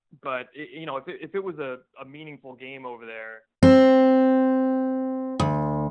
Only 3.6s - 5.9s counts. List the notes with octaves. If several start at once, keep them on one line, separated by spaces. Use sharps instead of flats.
C4
D2